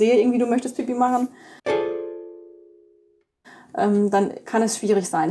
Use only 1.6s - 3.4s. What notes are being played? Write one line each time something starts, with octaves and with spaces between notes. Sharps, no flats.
F4 G#4 A4 C5 D5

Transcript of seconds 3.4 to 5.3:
ähm, dann kann es schwierig sein.